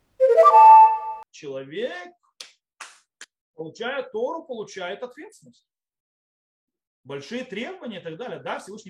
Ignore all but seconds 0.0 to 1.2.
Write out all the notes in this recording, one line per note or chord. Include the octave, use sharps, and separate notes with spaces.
C5
A#4
E5
D6
A5